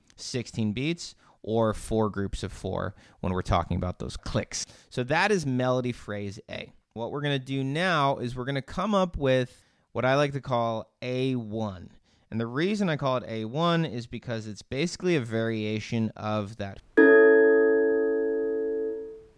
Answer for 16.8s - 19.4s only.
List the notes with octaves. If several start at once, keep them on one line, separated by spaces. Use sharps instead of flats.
C#4 E4 A4 G#6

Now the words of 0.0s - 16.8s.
16 beats or four groups of four when we're talking about those clicks. So that is melody phrase A. What we're going to do now is we're going to come up with what I like to call A1. And the reason I call it A1 is because it's basically a variation of that